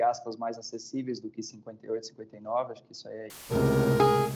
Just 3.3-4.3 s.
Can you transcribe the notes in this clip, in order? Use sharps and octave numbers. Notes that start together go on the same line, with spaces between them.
C#2 A2 C3 A#4
G#4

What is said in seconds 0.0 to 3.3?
aspas, mais acessíveis do que 58, 59, acho que isso aí